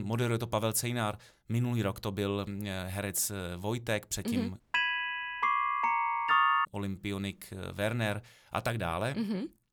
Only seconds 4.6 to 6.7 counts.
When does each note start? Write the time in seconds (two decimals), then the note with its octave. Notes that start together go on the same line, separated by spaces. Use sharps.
4.74 B5 G#6 B6 D#7 E7 F#7
5.43 B5 C#6 D6 C7
5.83 A#5 C#7
6.28 C#6 D#6 F6 A6 F7